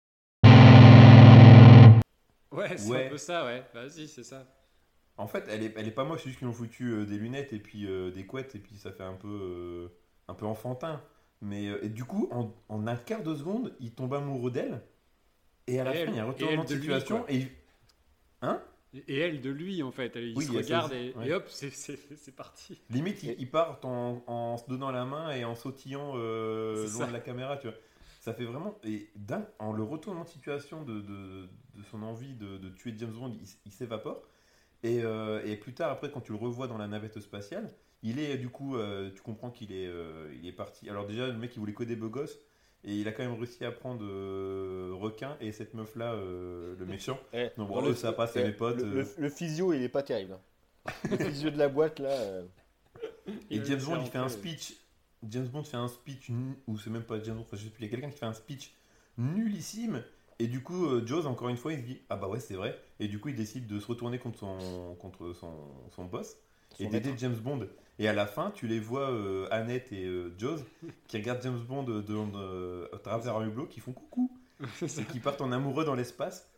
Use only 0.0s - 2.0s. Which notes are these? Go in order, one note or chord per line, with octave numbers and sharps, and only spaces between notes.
A2 C3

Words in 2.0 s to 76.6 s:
Ouais, c'est Ouais. un peu ça, ouais. Vas-y, c'est ça. En fait, elle est, elle est pas moche, c'est juste qu'ils ont foutu euh, des lunettes et puis euh, des couettes et puis ça fait un peu, euh, un peu enfantin. Mais euh, et du coup, en, en un quart de seconde, il tombe amoureux d'elle. Et à la Et fin, elle- il y a un et retournement de lui, situation. quoi. et il- Hein? Et elle de lui en fait. Il Oui, se il et, aussi, ouais. et hop, c'est- parti. Limite, ils, ils partent en, en se donnant la main et en sautillant euh, loin ça. de la caméra, tu vois. Ça fait vraiment. Et d'un, en le retournant de situation de, de, de son envie de, de tuer James Bond, il, s'évapore. Et, euh, et plus tard, après, quand tu le revois dans la navette spatiale, il est du coup, euh, tu comprends qu'il est, il est parti. Alors, déjà, le mec, il voulait coder beau gosse. Et il a quand même réussi à prendre euh, requin et cette meuf là, le méchant. Eh, Non, dans bon, eux, ça passe, c'est eh, mes potes, Le, euh. le- le physio, il est pas terrible. hein. le physio de la boîte, là. euh, Et Il James Bond, le il fait un speech. James Bond fait un speech, ou c'est même pas James Bond, enfin, je sais plus, il y a quelqu'un qui fait un speech nullissime. Et du coup, euh, Jaws, encore une fois, il se dit Ah bah ouais, c'est vrai. Et du coup, il décide de se retourner contre son, contre son, son boss et d'aider. James Bond. Et à la fin, tu les vois, euh, Annette et euh, Jaws, qui regardent James Bond de, de- à travers un hublot, qui font coucou, et qui partent en amoureux dans l'espace.